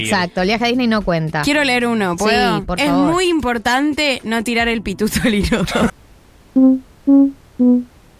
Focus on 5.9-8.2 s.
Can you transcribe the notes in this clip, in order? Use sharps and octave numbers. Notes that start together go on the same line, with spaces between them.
C4
C#4
B3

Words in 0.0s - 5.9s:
Exacto, el viaje a Disney no cuenta. Quiero leer uno, ¿puedo? Sí, por es favor. muy importante no tirar el pituto al inodoro.